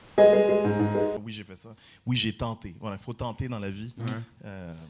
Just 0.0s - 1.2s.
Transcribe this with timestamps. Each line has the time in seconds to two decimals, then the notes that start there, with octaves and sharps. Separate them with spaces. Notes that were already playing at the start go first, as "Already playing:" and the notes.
0.18 G#3 D#5 G#5
0.33 G#3
0.49 G#3
0.64 G#2
0.79 G#2
0.95 G#3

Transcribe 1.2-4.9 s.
Oui, j'ai fait ça. Oui, j'ai tenté. Voilà, il faut tenter dans la vie. Euh,